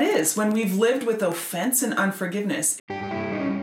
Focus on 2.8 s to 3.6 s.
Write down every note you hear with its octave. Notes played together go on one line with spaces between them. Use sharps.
G2 G4
G4
G2 E4
G3 D#4
C#4